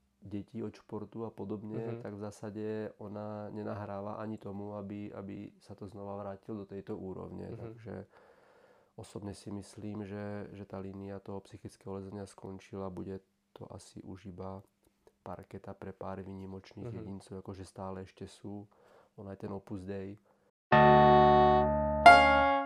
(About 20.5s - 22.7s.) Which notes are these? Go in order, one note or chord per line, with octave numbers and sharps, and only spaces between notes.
D2 F#4 D#5 A5
C#4 F5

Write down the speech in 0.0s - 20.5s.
detí od športu a podobne, mm-hmm. tak v zásade ona nenahráva ani tomu, aby, aby sa to znova vrátilo do tejto úrovne. Mm-hmm. Takže osobne si myslím, že, že tá línia toho psychického lezenia skončila. Bude to asi už iba parketa pre pár výnimočných mm-hmm. jedincov, akože stále ešte sú. On aj ten Opus Dei,